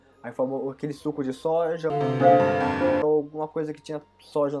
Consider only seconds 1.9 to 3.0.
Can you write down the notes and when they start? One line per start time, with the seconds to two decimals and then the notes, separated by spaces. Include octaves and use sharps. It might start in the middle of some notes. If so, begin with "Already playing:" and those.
Already playing: D3 E3 A4 F5
2.01 C3
2.20 A#2 D4 A4 C5 F5
2.40 G2
2.60 F2
2.81 D4 F4 C5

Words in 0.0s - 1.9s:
aí formou aquele suco de soja